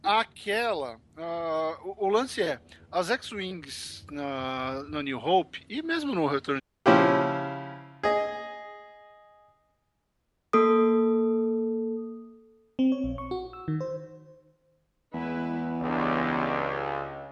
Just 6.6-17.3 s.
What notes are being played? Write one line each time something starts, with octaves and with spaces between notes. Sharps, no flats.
C#3 F3 C#4 E4 F4 G4
G#4 D#5
A#3 A4 D#6
C4
C#5
A#1
C#6
F#4
E6
D#3
C5
E2 G#3 E4 B4
C#2 D4 G4 D5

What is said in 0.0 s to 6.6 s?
Aquela. Uh, o, o, lance é: as X-Wings na, na New Hope e mesmo no Retorno